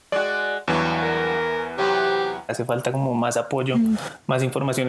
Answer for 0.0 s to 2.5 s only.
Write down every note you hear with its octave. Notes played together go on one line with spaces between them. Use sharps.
G#3 F#4 D5
E2 G2 E3 F#3
A#4
C3 F#3 B3 G4